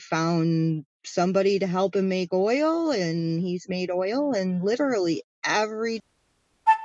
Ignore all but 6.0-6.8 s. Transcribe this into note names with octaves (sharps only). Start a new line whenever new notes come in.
A5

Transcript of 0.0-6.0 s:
found somebody to help him make oil and he's made oil and literally every